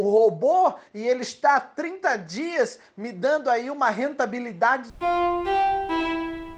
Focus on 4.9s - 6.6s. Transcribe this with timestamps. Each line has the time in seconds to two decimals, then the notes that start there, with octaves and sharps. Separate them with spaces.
5.01 F4
5.46 G4
5.90 E4